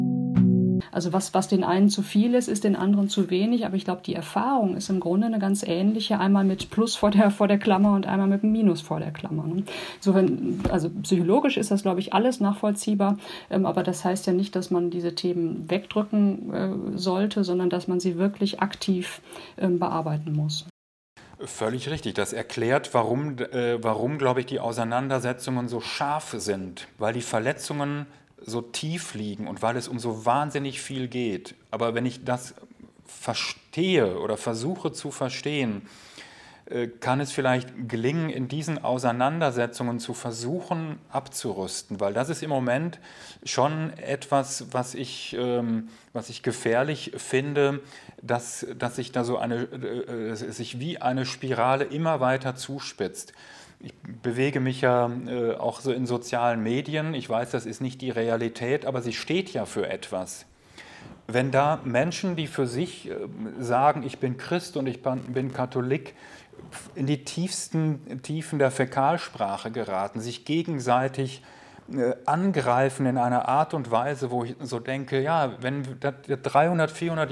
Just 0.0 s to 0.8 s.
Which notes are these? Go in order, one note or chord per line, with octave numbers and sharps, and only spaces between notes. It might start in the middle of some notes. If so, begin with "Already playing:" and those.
Already playing: C#3 F#3 B3
A#2 F#3 B3